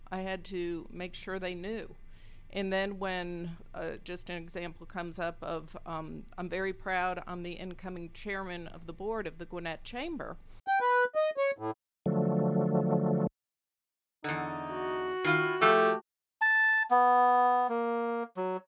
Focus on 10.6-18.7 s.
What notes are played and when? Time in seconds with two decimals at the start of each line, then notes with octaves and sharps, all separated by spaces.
10.68 G5
10.81 B4
11.15 D#5
11.37 C#5
11.58 A2
12.06 D3 F3 F#3 A3
14.24 E2 D3 D#4
14.72 F#4
15.24 D#3 E4 F4
15.62 F3 A3 G4
16.41 A5
16.90 B3
17.69 A#3
18.37 F#3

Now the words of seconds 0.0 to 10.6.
I had to make sure they knew. And then when uh, just an example comes up of, um, I'm very proud, I'm the incoming chairman of the board of the Gwinnett Chamber.